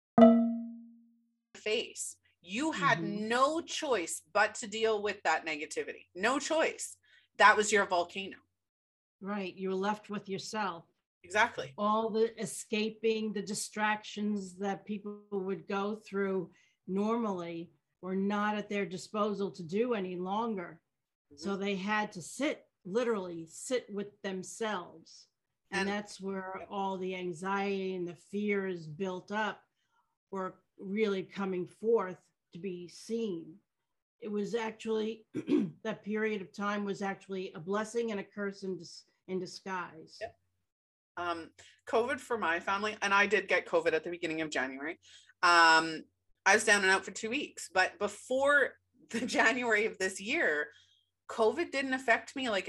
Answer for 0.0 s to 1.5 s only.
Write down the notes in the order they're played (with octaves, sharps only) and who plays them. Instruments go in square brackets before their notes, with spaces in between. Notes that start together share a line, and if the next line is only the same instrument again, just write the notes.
[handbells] A#3 E5